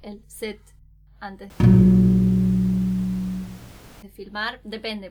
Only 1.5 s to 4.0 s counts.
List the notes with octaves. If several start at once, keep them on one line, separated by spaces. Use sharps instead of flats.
A#1 F#3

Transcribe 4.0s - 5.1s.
de filmar. Depende,